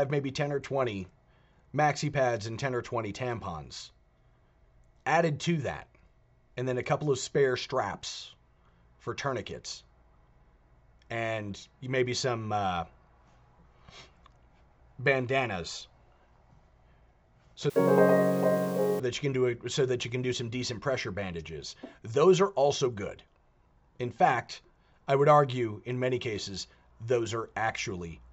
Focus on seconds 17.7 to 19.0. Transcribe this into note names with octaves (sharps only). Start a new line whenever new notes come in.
C#3 F#3 A#4 C#5
G#4 C5
C5 D#5
C5 D#5
C5 D#5
G#4 C5